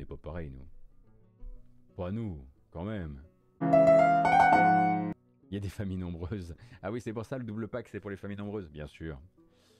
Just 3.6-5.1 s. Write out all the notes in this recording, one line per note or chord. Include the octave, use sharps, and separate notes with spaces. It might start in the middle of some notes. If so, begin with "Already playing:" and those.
Already playing: C#2 C#3 E3
E5
E5
F5
F#5
G5
F#5
G#2 F3 F#5